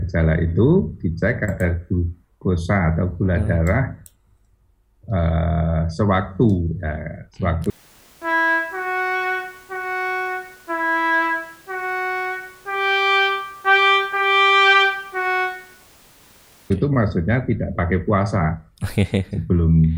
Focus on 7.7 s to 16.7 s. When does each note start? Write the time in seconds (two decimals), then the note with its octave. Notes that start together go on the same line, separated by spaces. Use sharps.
8.24 E4
8.73 F#4
9.71 F#4
10.70 E4
11.69 F#4
12.68 G4
13.66 G4
14.15 G4
15.15 F#4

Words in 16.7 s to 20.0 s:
okay. itu maksudnya tidak pakai puasa sebelum